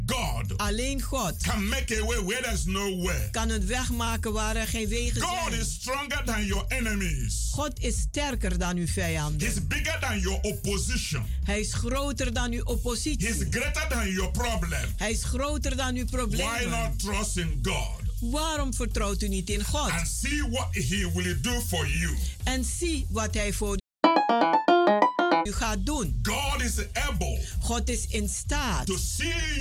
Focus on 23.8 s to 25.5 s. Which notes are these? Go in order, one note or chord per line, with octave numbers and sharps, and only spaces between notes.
E4
G#5
A#3
E3
A5
F4
G#3
B5
F4
E3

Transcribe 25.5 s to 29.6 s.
u gaat doen. God is able God is in staat to see